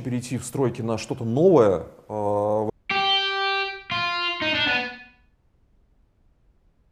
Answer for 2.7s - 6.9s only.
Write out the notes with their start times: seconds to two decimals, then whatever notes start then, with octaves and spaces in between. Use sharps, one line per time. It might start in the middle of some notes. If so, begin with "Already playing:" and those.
2.91 G4
3.92 F4
4.42 D#4
4.55 D4
4.67 B3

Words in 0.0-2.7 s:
перейти в стройки на что-то новое, в